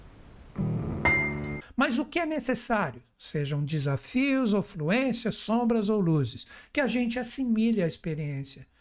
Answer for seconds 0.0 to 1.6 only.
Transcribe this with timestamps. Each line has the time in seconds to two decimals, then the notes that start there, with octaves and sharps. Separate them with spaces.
0.58 A#2 D#3 G3
0.78 F#1 E2 A2
1.05 D2 C7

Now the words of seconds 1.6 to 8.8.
Mas o que é necessário? Sejam desafios ou fluências, sombras ou luzes, que a gente assimile a experiência.